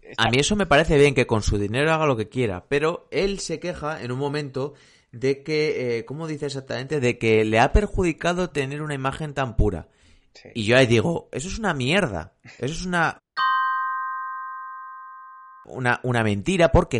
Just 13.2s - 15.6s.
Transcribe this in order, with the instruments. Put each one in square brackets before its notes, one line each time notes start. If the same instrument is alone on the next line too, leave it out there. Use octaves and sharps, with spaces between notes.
[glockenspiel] C6 C#6 D#6 G6 A#6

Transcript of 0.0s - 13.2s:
está- a mí eso me parece bien que con su dinero haga lo que quiera, pero él se queja en un momento de que, eh, ¿cómo dice exactamente? De que le ha perjudicado tener una imagen tan pura. Sí. Y yo ahí digo, eso es una mierda, eso es una,